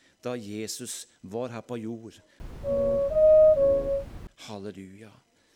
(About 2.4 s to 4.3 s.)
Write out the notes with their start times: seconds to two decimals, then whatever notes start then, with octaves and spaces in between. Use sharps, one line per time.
2.63 B2 A#3 C#5
3.11 D#5
3.57 E2 C#3 E3 C#5